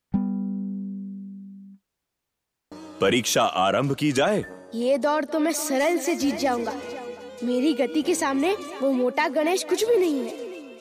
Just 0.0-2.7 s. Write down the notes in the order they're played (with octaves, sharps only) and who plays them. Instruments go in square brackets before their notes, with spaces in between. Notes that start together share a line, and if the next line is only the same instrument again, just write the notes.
[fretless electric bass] G3 B3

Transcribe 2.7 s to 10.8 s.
परीक्षा आरंभ की जाए। ये दौड़ तो मैं सरल से जीत जाऊँगा। मेरी गति के सामने वो मोटा गणेश कुछ भी नहीं है।